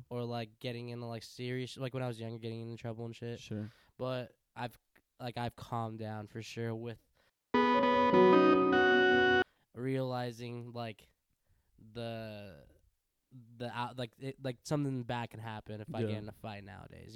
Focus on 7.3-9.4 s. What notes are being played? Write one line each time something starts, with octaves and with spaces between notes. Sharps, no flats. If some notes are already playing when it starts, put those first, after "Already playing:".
B3 G#4
C#5
B3
C#5
F#3 B3
C#4 D#4
C#4
B3 F#4
B3
B3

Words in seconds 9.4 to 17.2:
realizing like the the out like it, like something bad can happen if I get in a fight nowadays.